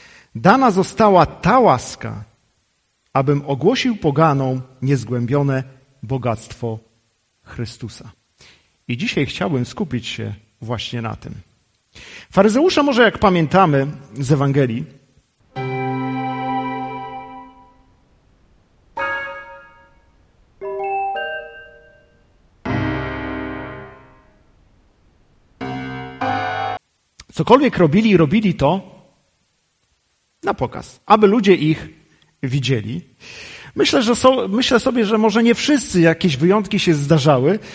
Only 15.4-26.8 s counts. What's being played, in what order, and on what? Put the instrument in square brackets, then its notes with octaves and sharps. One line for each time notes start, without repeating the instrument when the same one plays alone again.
[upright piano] C3 [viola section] C4 A4 B5 [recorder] G5
[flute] C#5 [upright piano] A#5 D#6 F6
[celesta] G4 D#5 B5
G5 E7
A#4 D5 D#5 G6 F7
[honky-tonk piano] C2 G#2
C2
[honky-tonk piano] G#1 C5 G5 [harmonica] A3 F#5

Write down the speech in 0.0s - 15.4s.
dana została ta łaska, abym ogłosił poganom niezgłębione bogactwo Chrystusa. I dzisiaj chciałbym skupić się właśnie na tym. Faryzeusze może, jak pamiętamy z Ewangelii,